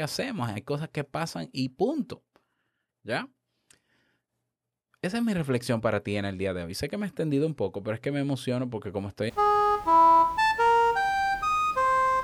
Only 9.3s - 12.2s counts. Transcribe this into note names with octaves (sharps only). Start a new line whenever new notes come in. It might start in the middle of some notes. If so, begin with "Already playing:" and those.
G#4
E4
A5
A#4
G5
D#6
C5